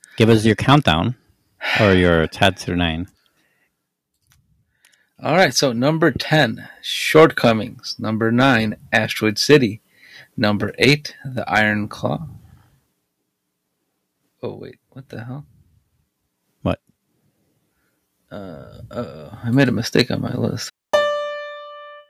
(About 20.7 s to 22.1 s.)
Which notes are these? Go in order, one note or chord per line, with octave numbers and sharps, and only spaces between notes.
D5